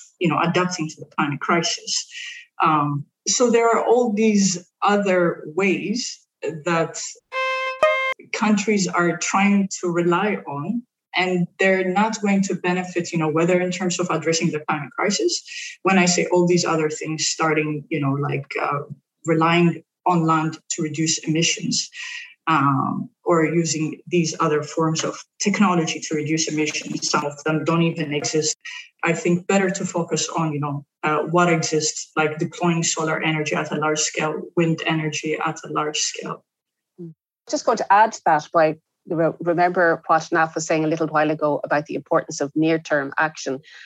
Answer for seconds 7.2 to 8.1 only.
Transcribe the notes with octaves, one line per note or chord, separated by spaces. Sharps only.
C5
C5 D#5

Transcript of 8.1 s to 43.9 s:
countries are trying to rely on and they're not going to benefit you know whether in terms of addressing the climate crisis when i say all these other things starting you know like uh, relying on land to reduce emissions um, or using these other forms of technology to reduce emissions some of them don't even exist. I think better to focus on you know uh, what exists like deploying solar energy at a large scale wind energy at a large scale. Just going to add to that by remember what Naf was saying a little while ago about the importance of near-term action.